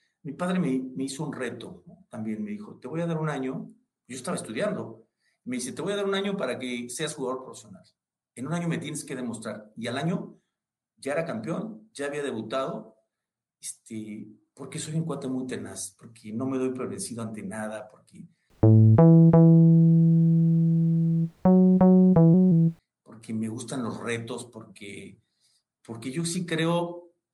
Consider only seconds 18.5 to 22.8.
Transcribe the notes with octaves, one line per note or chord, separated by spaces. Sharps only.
A2
E3
E3
F#3
F#3
E3
F#3
E3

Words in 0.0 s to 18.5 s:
mi padre me, me hizo un reto, también me dijo, te voy a dar un año yo estaba estudiando. Me dice, te voy a dar un año para que seas jugador profesional. En un año me tienes que demostrar. Y al año ya era campeón, ya había debutado, este, porque soy un cuate muy tenaz, porque no me doy por ante nada, porque,